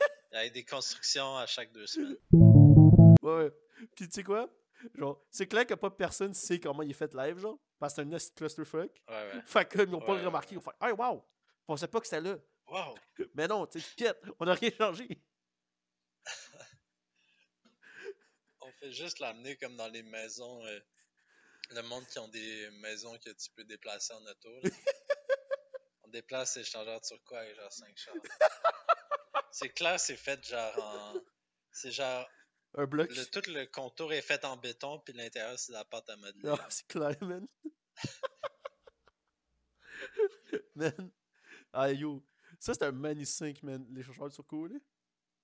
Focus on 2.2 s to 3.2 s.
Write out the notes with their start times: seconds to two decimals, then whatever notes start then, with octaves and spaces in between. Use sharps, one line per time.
2.33 E3
2.40 A2
2.55 D3
2.69 A2
2.76 D#3
2.93 F3
2.98 A2 E3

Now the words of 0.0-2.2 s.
Avec des constructions à chaque deux semaines.